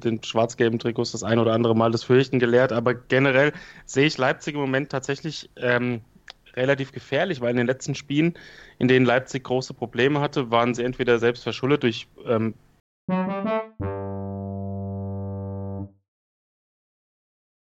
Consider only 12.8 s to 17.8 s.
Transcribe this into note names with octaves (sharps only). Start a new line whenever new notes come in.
F#3
G3
A3
G2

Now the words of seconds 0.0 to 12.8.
den schwarz-gelben Trikots das ein oder andere Mal das Fürchten gelehrt. Aber generell sehe ich Leipzig im Moment tatsächlich ähm, relativ gefährlich, weil in den letzten Spielen, in denen Leipzig große Probleme hatte, waren sie entweder selbst verschuldet durch ähm,